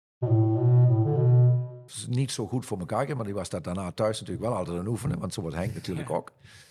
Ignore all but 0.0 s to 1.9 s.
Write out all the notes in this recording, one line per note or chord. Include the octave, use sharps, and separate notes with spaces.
B2
A2
B2
A2
D3
B2